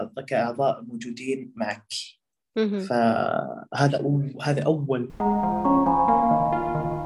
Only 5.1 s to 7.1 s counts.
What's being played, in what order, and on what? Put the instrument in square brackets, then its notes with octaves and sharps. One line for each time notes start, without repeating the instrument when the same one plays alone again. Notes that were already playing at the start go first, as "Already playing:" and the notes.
[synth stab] G#3 [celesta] F#5 A#5
[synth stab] F3
[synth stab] C#4 [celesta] A#5 C#6
[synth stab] F3 [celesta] G#5 B5
[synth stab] A#3 [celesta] F5 G#5
[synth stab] D#3
F4
D#3